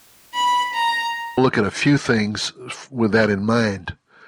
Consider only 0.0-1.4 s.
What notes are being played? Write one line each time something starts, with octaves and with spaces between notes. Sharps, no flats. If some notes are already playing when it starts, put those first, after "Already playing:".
B5
A#5